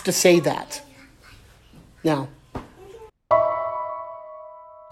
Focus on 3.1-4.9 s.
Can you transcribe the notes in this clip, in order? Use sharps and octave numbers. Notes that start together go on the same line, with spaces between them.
D#5 E5 B5 C#6